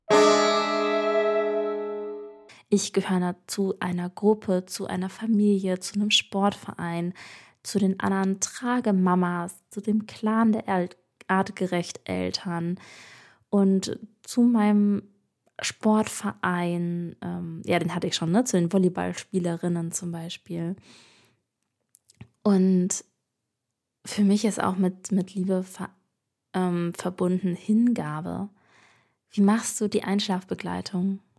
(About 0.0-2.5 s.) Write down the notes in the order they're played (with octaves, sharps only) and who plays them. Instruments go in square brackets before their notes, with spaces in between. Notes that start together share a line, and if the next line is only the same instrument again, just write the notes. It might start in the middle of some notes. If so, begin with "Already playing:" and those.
[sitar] G#3 D4 [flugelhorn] E5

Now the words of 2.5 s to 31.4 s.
ich gehöre zu einer Gruppe, zu einer Familie, zu einem Sportverein, zu den anderen Tragemamas, zu dem Clan der artgerecht Eltern und zu meinem Sportverein, ähm, ja, den hatte ich schon, ne, zu den Volleyballspielerinnen zum Beispiel. Und für mich ist auch mit, mit Liebe ver ähm, verbunden Hingabe. Wie machst du die Einschlafbegleitung?